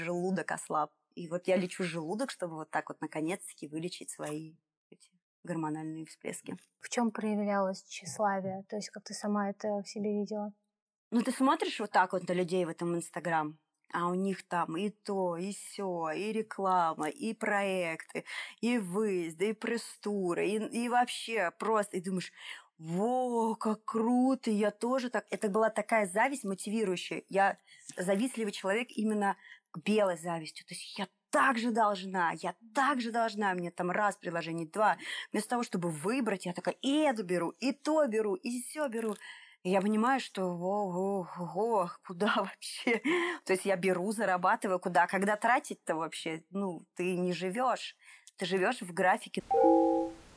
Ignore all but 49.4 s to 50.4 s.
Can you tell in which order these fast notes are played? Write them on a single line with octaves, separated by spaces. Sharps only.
G5 A#4 C5 G#5 E4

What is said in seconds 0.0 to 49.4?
желудок ослаб. И вот я лечу желудок, чтобы вот так вот наконец-таки вылечить свои эти гормональные всплески. В чем проявлялось тщеславие? То есть как ты сама это в себе видела? Ну, ты смотришь вот так вот на людей в этом Инстаграм, а у них там и то, и все, и реклама, и проекты, и выезды, и пресс-туры, и, и вообще просто, и думаешь, во, как круто, я тоже так. Это была такая зависть мотивирующая. Я завистливый человек именно белой завистью. То есть я так же должна, я так же должна, мне там раз предложение, два. Вместо того, чтобы выбрать, я такая, и это беру, и то беру, и все беру. Я понимаю, что ого, куда вообще? То есть я беру, зарабатываю, куда? Когда тратить-то вообще? Ну, ты не живешь. Ты живешь в графике